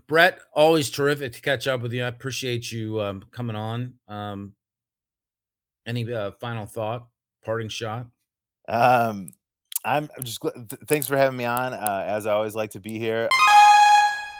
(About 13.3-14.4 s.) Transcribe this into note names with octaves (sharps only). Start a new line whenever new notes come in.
C6
D#6
G#5